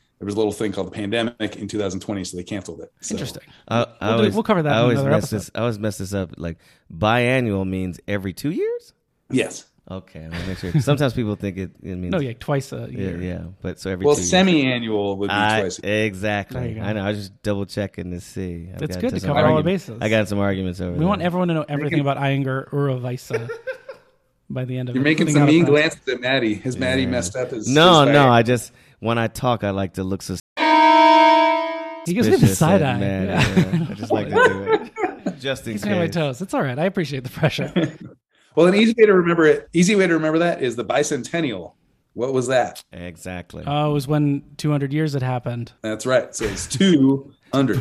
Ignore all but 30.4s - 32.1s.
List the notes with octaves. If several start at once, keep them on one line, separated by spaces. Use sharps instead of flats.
D#4 E4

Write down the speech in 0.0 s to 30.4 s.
There was a little thing called the pandemic in 2020, so they canceled it. So- Interesting. I, I We'll do- always, we'll cover that I in always another mess episode. this. I always mess this up. Like biannual means every two years. Yes. Okay, I want to make sure. Sometimes people think it, it means No, yeah, twice a year. yeah. But so every Well, two semi-annual would be I, twice. There exactly. I know. I was just double checking to see. I've It's got good to some cover all our argument- bases. I got some arguments over. We there. want everyone to know everything about Iyengar Uravisa by the end of You're it. making Putting some a mean glances at Maddie. Has Maddie messed up his? No, his no. I just when I talk, I like to look suspicious.